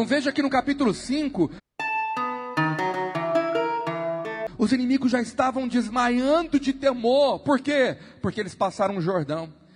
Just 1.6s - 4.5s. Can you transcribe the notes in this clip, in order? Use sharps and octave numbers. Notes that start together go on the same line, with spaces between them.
A5
B3
D#3
F#3
F#3
E3
E4
A#4
E3
A3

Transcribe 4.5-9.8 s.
os inimigos já estavam desmaiando de temor. Por quê? Porque eles passaram o Jordão.